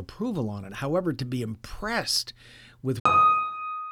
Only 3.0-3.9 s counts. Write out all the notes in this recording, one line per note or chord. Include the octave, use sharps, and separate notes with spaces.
D#6